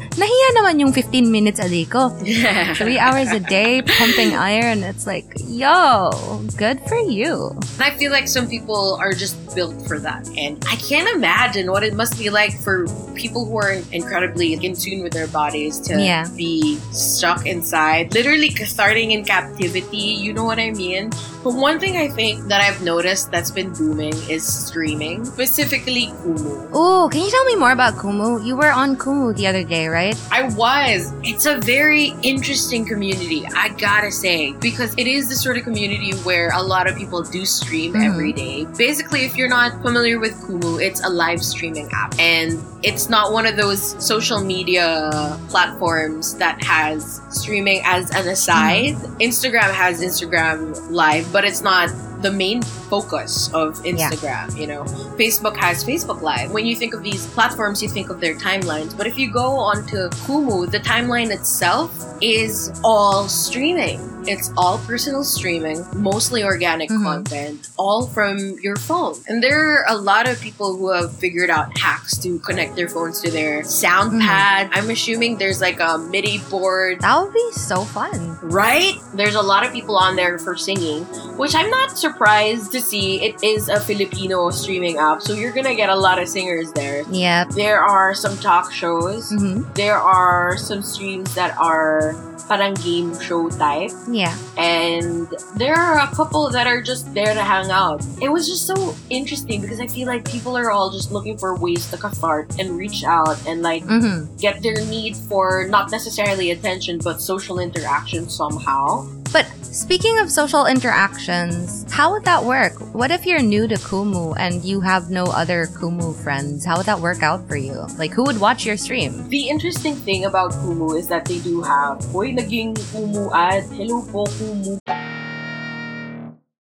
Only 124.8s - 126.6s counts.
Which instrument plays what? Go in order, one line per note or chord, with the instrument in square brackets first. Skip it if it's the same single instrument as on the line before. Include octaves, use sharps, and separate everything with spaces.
[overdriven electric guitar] A#2 D#3 [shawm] A#4 [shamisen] C#5 F#5 A5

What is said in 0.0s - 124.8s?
Nahiya naman yung 15 minutes a day ko. Three hours a day pumping iron. It's like, yo, good for you. And I feel like some people are just built for that. And I can't imagine what it must be like for people who are incredibly in tune with their bodies to Yeah. be stuck inside, literally starting in captivity. You know what I mean? But one thing I think that I've noticed that's been booming is streaming, specifically Kumu. Ooh, can you tell me more about Kumu? You were on Kumu the other day, right? I was. It's a very interesting community, I gotta say, because it is the sort of community where a lot of people do stream Mhm. every day. Basically, if you're not familiar with Kumu, it's a live streaming app. And it's not one of those social media platforms that has streaming as an aside. Instagram has Instagram Live, but it's not the main focus of Yeah. Instagram, you know. Facebook has Facebook Live. When you think of these platforms, you think of their timelines. But if you go onto Kumu, the timeline itself is all streaming. It's all personal streaming, mostly organic Mhm. content, all from your phone. And there are a lot of people who have figured out hacks to connect their phones to their sound Mhm. pad. I'm assuming there's like a MIDI board That would be so fun. Right? There's a lot of people on there for singing, which I'm not surprised to see. It is a Filipino streaming app, so you're gonna get a lot of singers there. Yeah. There are some talk shows. hmm There are some streams that are parang game show type. Yeah. And there are a couple that are just there to hang out. It was just so interesting because I feel like people are all just looking for ways to cathartic and reach out and like hmm get their need for not necessarily attention but social interaction somehow. But speaking of social interactions, how would that work? What if you're new to Kumu and you have no other Kumu friends? How would that work out for you? Like, who would watch your stream? The interesting thing about Kumu is that they do have, Hoy, naging Kumu ad. Hello po, Kumu.